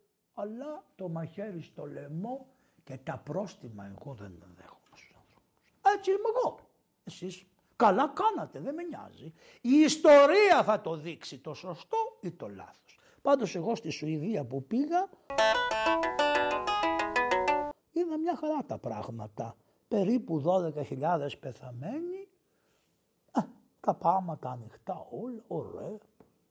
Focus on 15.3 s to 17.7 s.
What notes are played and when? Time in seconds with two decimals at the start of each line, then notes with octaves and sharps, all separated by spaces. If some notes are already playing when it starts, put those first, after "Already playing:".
Already playing: C#4
15.38 A3
15.54 B4
15.71 A3
15.86 E4
16.03 B2
16.19 D4
16.35 B2
16.51 G#3
16.67 G#4
16.83 E4
16.99 G#3
17.16 B3
17.31 F#3
17.48 D4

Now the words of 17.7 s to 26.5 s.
είδα μια χαρά τα πράγματα. Περίπου 12.000 πεθαμένοι, α, τα πάματα ανοιχτά όλα, ωραία.